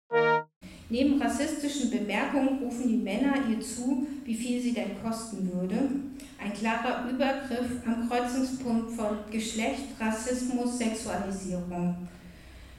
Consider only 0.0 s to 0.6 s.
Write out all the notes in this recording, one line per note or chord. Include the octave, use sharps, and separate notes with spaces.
D#3 A#3 A#4